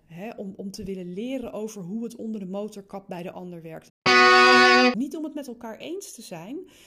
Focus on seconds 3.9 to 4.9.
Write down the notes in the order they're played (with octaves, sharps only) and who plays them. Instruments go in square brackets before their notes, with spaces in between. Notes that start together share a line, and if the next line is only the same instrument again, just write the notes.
[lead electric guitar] B3 [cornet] F#4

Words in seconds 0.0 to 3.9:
Hè? Om, om te willen leren over hoe het onder de motorkap bij de ander werkt.